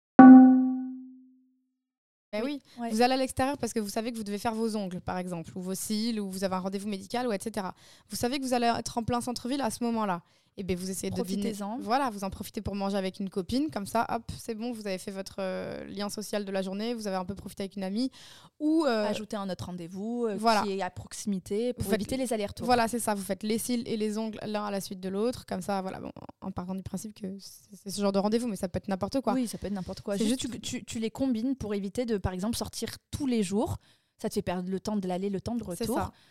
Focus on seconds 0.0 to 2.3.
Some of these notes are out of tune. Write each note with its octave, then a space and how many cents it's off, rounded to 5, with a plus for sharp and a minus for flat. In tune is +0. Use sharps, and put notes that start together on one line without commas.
C4 -25